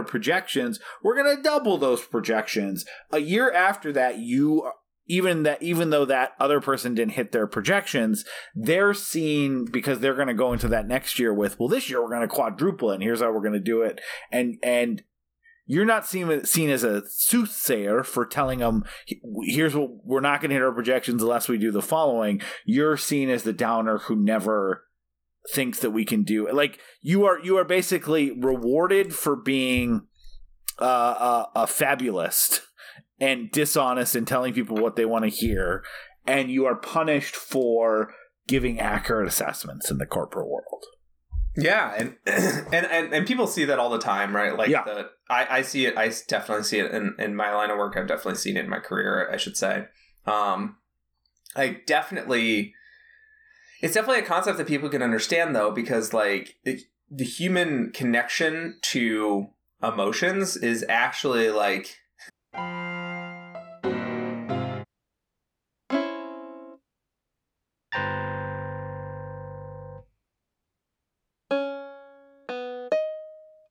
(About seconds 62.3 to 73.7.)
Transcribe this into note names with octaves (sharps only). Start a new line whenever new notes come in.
F3 F5 G5 B5
E5
G2 A#2 D#3 C4 F#4
G#2 C3 F4
C4 C#4 E4
G1 B4 C5 G5 A#5 A6
C#4
B3
D#5